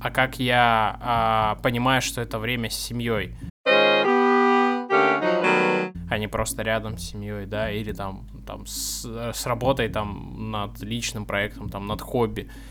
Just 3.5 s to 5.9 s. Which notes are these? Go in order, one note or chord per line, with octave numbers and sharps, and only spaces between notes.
D#3 G#3 C#4 F4 C5 D#5
B3 G4
D3 A3 A#3 C#4 G4
F3 F#3 D#4
D#3 F#3 G3 A3 B3 B4